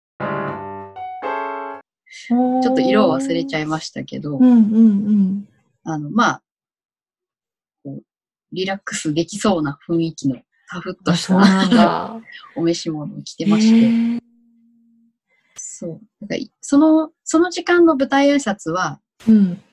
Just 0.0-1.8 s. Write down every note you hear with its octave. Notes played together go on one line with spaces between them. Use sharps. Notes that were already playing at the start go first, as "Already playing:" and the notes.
D2 A2 C#3 G3 G#3
G2
F#5
C#4 G#4 A4 C5 E5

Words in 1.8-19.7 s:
ちょっと色を忘れちゃいいましたけど、うんうんうん。あの、まあ、こうリラックスできそうな雰囲気のタフッとあ、しただ。お召し物を着てまして、そう。なんかいその、その時間の舞台挨拶は、うん。